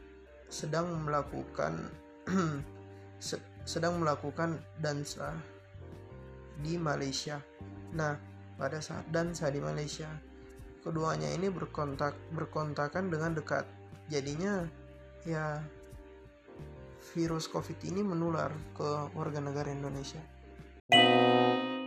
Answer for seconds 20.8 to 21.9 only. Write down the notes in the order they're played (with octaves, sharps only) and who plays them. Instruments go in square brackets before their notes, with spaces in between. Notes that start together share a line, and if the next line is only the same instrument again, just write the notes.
[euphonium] B2 [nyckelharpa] C4 D#4 [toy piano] F5 [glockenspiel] D#7 F#7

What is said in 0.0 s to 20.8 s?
sedang melakukan sedang melakukan dansa di Malaysia. Nah, pada saat dan saya di Malaysia. Keduanya ini berkontak berkontakan dengan dekat. Jadinya ya virus Covid ini menular ke warga negara Indonesia.